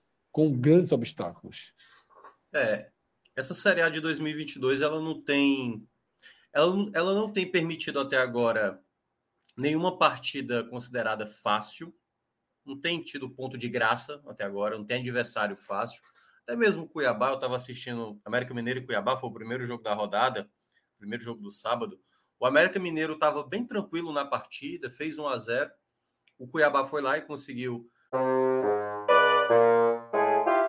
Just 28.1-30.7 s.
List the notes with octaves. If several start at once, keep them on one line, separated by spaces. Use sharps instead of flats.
C3
G#2
C#2 B4 D5
A#2
A2 G#3 A3 G#4
E4 F4 G4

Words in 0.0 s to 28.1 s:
com grandes obstáculos. É, essa Série A de 2022 ela não tem ela, ela não tem permitido até agora nenhuma partida considerada fácil, não tem tido ponto de graça até agora, não tem adversário fácil. Até mesmo o Cuiabá, eu estava assistindo América Mineiro e Cuiabá, foi o primeiro jogo da rodada, primeiro jogo do sábado. O América Mineiro estava bem tranquilo na partida, fez 1 a 0 o Cuiabá foi lá e conseguiu